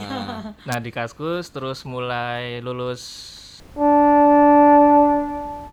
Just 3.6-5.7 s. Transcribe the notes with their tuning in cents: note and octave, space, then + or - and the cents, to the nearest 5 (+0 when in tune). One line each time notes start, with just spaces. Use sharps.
D4 -15